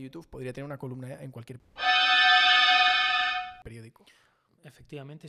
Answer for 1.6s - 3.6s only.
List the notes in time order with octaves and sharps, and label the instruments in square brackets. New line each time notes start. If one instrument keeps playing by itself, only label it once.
[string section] F#5 D#6 E6 G6 A6